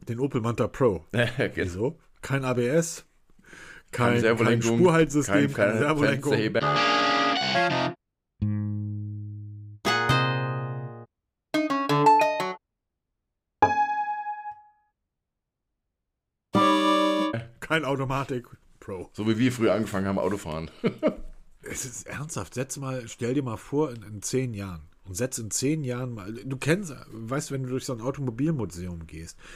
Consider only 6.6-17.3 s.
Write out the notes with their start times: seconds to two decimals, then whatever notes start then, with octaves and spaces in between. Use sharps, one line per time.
6.62 D2 D4 G#4
6.76 A#3 C#4
7.37 C2 F#5
7.55 F3 C#5 F5
7.70 C3 F3 D#4
8.42 G#2
9.85 A#2 G#4 F#5
10.09 C3 C5 D#5
11.54 D#4
11.70 C#4
11.89 D3
12.06 A5
12.21 D#5
12.40 F#3
13.62 G#5
16.55 G3 D#4 C#5 D5 B5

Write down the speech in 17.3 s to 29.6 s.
kein Automatik Pro. So wie wir früher angefangen haben, Autofahren. es ist ernsthaft. Setz mal, stell dir mal vor, in, in zehn Jahren und setz in zehn Jahren mal, du kennst, weißt, wenn du durch so ein Automobilmuseum gehst